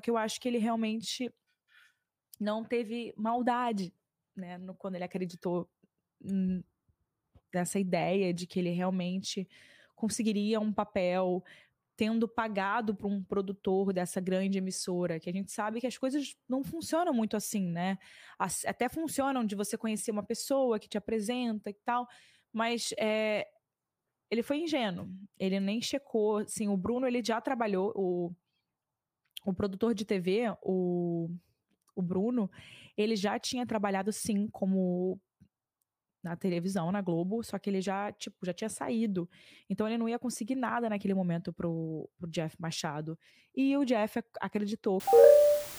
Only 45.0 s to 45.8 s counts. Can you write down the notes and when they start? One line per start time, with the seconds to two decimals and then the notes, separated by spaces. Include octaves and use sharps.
45.07 G5
45.13 A#4
45.18 C#5
45.24 D5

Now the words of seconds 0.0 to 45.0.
que eu acho que ele realmente não teve maldade, né? No, quando ele acreditou nessa ideia de que ele realmente conseguiria um papel tendo pagado para um produtor dessa grande emissora, que a gente sabe que as coisas não funcionam muito assim, né? Até funcionam de você conhecer uma pessoa que te apresenta e tal, mas é, ele foi ingênuo. Ele nem checou, assim, o Bruno ele já trabalhou, o, o produtor de TV, o, o Bruno, ele já tinha trabalhado sim como na televisão, na Globo, só que ele já, tipo, já tinha saído. Então ele não ia conseguir nada naquele momento pro, pro Jeff Machado. E o Jeff acreditou